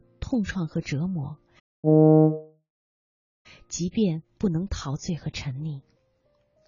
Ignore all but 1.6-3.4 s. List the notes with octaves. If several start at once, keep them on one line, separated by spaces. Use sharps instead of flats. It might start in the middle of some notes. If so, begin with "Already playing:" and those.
D#3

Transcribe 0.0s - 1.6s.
痛创和折磨，